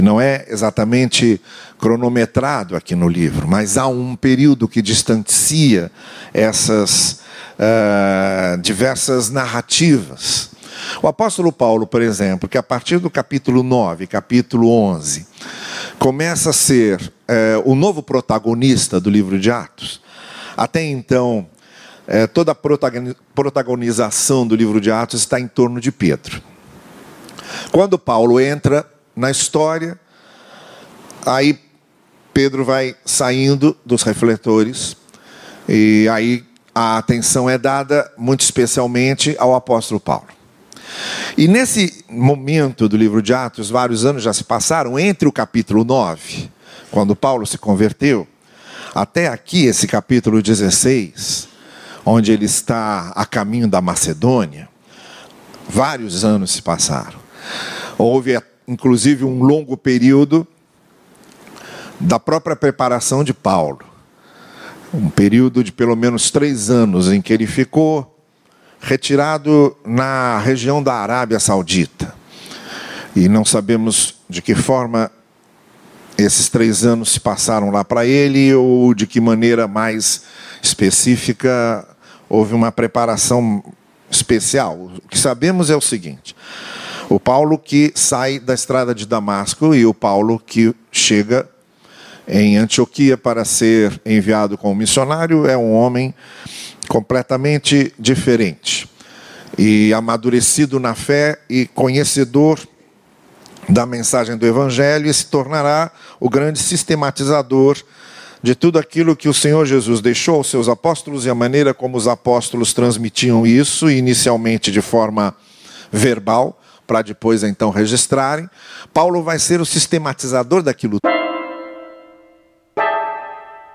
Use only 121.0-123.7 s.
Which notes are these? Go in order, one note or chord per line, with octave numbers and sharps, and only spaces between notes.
D#4 E4 C5 D5 E5 F5
G#4 D5 E5 G5 A5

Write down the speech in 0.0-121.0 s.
não é exatamente cronometrado aqui no livro, mas há um período que distancia essas uh, diversas narrativas. O apóstolo Paulo, por exemplo, que a partir do capítulo 9, capítulo 11, começa a ser uh, o novo protagonista do livro de Atos, até então, uh, toda a protagonização do livro de Atos está em torno de Pedro. Quando Paulo entra na história, aí Pedro vai saindo dos refletores, e aí a atenção é dada muito especialmente ao apóstolo Paulo. E nesse momento do livro de Atos, vários anos já se passaram, entre o capítulo 9, quando Paulo se converteu, até aqui, esse capítulo 16, onde ele está a caminho da Macedônia, vários anos se passaram. Houve, inclusive, um longo período da própria preparação de Paulo. Um período de pelo menos três anos em que ele ficou retirado na região da Arábia Saudita. E não sabemos de que forma esses três anos se passaram lá para ele ou de que maneira mais específica houve uma preparação especial. O que sabemos é o seguinte: o Paulo que sai da estrada de Damasco e o Paulo que chega em Antioquia para ser enviado como missionário é um homem completamente diferente. E amadurecido na fé e conhecedor da mensagem do Evangelho, e se tornará o grande sistematizador de tudo aquilo que o Senhor Jesus deixou aos seus apóstolos e a maneira como os apóstolos transmitiam isso, inicialmente de forma verbal, para depois então registrarem. Paulo vai ser o sistematizador daquilo